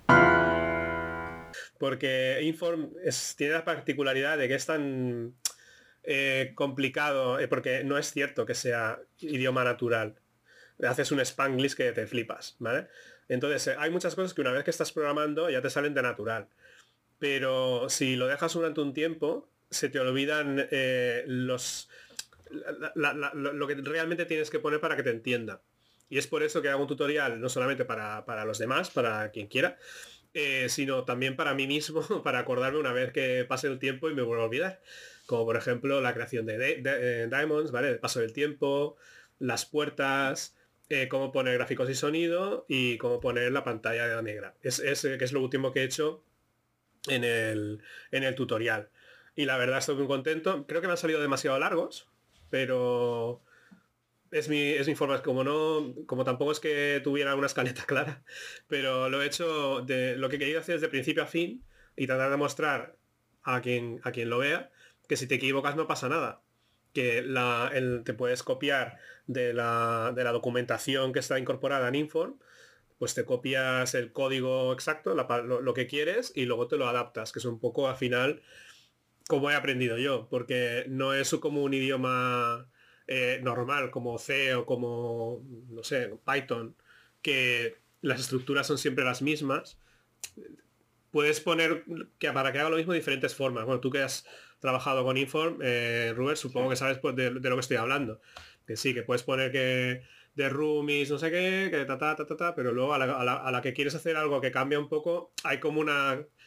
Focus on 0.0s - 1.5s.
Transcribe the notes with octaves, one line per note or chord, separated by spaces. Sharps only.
E2 F4 F5 B5 F6 F#6